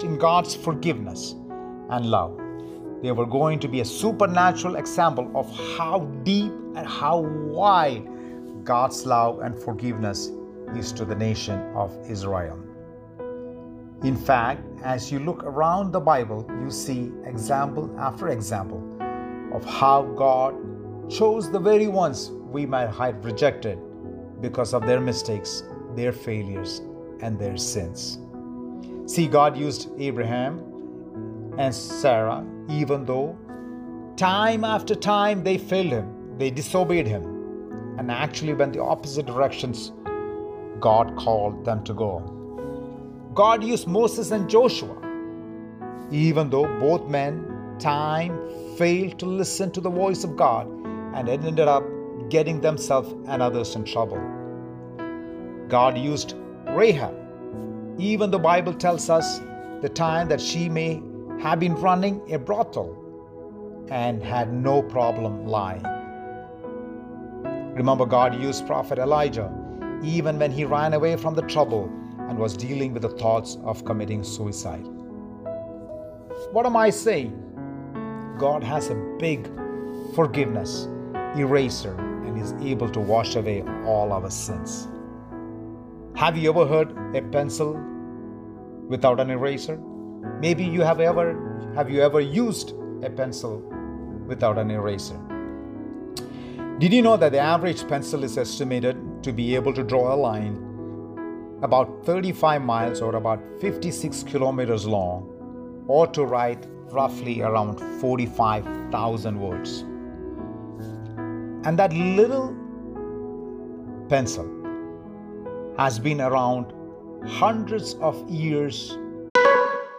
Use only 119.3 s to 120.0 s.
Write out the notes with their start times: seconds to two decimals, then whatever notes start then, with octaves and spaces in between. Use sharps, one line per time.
119.35 B4
119.45 C#5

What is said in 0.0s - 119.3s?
in God's forgiveness and love. They were going to be a supernatural example of how deep and how wide God's love and forgiveness is to the nation of Israel. In fact, as you look around the Bible, you see example after example of how God chose the very ones we might have rejected because of their mistakes, their failures, and their sins. See, God used Abraham and Sarah, even though time after time they failed Him, they disobeyed Him, and actually went the opposite directions God called them to go. God used Moses and Joshua, even though both men, time, failed to listen to the voice of God and ended up getting themselves and others in trouble. God used Rahab, even the Bible tells us the time that she may have been running a brothel and had no problem lying. Remember, God used Prophet Elijah even when he ran away from the trouble and was dealing with the thoughts of committing suicide. What am I saying? God has a big forgiveness, eraser, and is able to wash away all our sins. Have you ever heard a pencil without an eraser? Maybe you have ever have you ever used a pencil without an eraser? Did you know that the average pencil is estimated to be able to draw a line about 35 miles or about 56 kilometers long or to write roughly around 45,000 words? And that little pencil has been around hundreds of years.